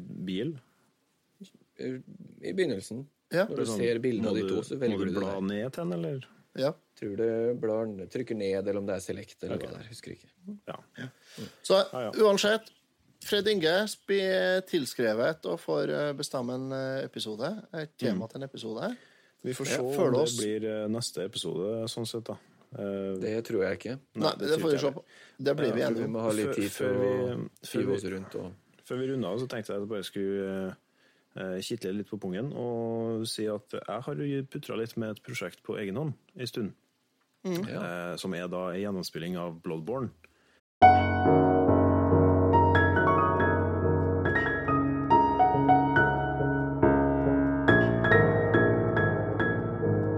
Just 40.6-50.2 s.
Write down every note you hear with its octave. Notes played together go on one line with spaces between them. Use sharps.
F#1 F#5
F#2 D#3
F#1
F#2 D#3
F#1 A#5
G#6
F#2 D#3 F#6
C#6
D#6
F#1 G#6
F#2 D#3
C#2 G#6
A#6
G#6
C#3 D#6
C#2 A#5
F#5
C#3
F#5
C#2 F#6
C#3
C#2
C#3
A#1 G#6
G#6
G#2 D#3 A#6
A#1 G#6
G#2 D#3 G#6
A#1 G#6
G#2 D#3